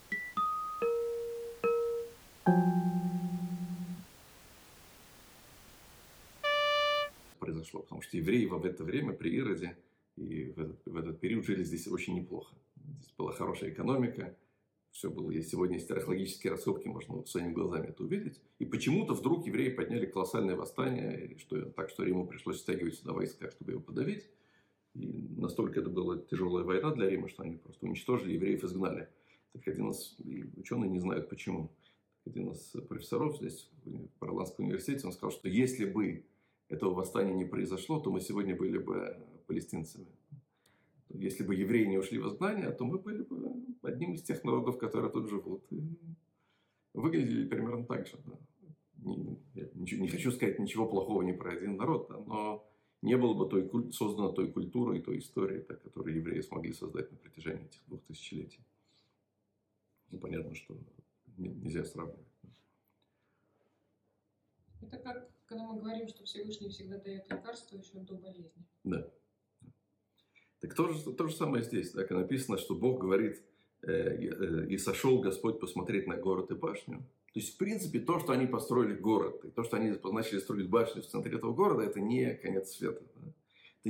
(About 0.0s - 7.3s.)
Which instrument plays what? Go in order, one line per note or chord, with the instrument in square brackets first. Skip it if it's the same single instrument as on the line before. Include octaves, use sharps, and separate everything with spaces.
[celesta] B6
D#6
A#4
A#4
[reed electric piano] F3 F#3 G5 G#5
[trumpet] D5